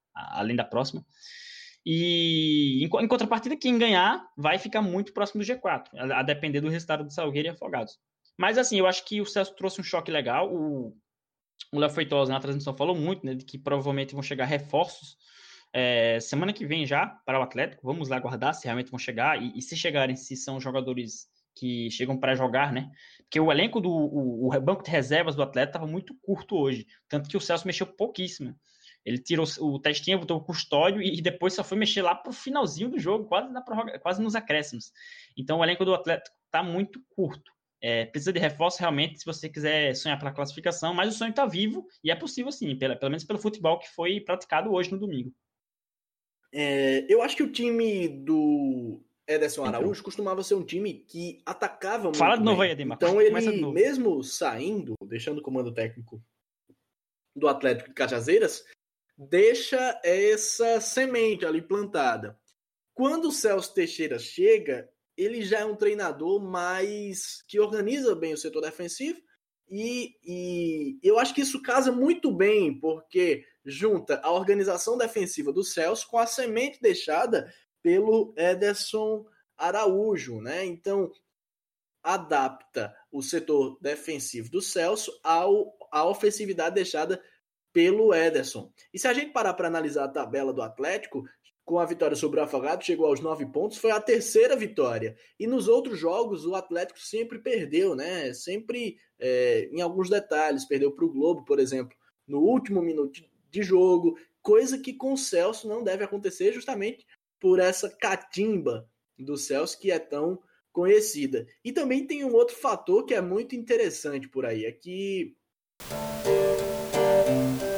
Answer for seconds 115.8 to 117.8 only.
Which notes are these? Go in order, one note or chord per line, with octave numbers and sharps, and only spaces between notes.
D2
D3 G3 A#3 D4
D2
D3 G3 A#3 D4
C3
G3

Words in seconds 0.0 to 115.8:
além da próxima. E em, contrapartida, quem ganhar vai ficar muito próximo do G4, a, a depender do resultado do Salgueiro e Afogados. Mas assim, eu acho que o Celso trouxe um choque legal. O, o Léo Feitosa na transmissão falou muito, né, de que provavelmente vão chegar reforços é, semana que vem já para o Atlético. Vamos lá aguardar se realmente vão chegar e, e se chegarem, se são jogadores que chegam para jogar, né? Porque o elenco do o, o banco de reservas do Atlético estava muito curto hoje, tanto que o Celso mexeu pouquíssimo. Ele tirou o testinho, botou o custódio e depois só foi mexer lá para o finalzinho do jogo, quase, na prorroga, quase nos acréscimos. Então o elenco do Atlético está muito curto. É, precisa de reforço realmente se você quiser sonhar pela classificação, mas o sonho está vivo e é possível sim, pela, pelo menos pelo futebol que foi praticado hoje no domingo. É, eu acho que o time do Ederson. Araújo então. costumava ser um time que atacava muito. Fala de novo aí, Ademar. Então ele, mesmo saindo, deixando o comando técnico do Atlético de Cajazeiras, deixa essa semente ali plantada. Quando o Celso Teixeira chega, ele já é um treinador mais que organiza bem o setor defensivo e, e, eu acho que isso casa muito bem, porque junta a organização defensiva do Celso com a semente deixada pelo Ederson Araújo, né? Então adapta o setor defensivo do Celso ao, à ofensividade deixada pelo Ederson. E se a gente parar para analisar a tabela do Atlético, com a vitória sobre o Afogado, chegou aos nove pontos, foi a terceira vitória. E nos outros jogos, o Atlético sempre perdeu, né? Sempre é, em alguns detalhes. Perdeu para o Globo, por exemplo, no último minuto de jogo, coisa que com o Celso não deve acontecer, justamente por essa catimba do Celso que é tão conhecida. E também tem um outro fator que é muito interessante por aí, é que